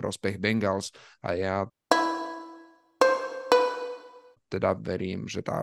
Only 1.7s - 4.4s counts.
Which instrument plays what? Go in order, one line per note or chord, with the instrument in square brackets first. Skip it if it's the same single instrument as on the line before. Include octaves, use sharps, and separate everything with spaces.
[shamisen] E4
C5
B4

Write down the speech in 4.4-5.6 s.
teda verím, že tá